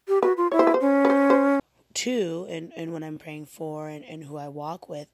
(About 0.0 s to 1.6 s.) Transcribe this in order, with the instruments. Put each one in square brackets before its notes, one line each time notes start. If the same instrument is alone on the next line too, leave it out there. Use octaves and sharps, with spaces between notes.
[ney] G4
[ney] F#4 [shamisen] B4
[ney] F4
[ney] E4 [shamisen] C#5
[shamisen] C5
B4
C5
[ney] C#4
[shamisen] B4
C5
C5